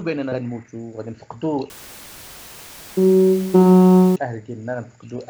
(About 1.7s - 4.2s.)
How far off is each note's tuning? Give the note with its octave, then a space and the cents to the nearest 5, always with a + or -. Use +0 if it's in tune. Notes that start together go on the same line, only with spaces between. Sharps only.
F#3 +25
F#3 -10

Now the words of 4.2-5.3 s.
أهل ديالنا غنفقدوا